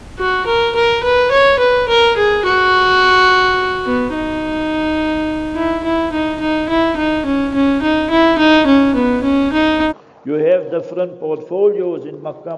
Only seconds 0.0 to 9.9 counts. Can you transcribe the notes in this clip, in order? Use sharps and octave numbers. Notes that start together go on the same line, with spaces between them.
F#4
A#4
A#4
B4
C#5
B4
A#4
G#4
F#4
B3
D#4
E4
E4
D#4
D#4
E4
D#4
C#4
C#4
D#4
E4
D#4
C#4
B3
C#4
D#4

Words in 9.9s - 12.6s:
You have different portfolios in Makkah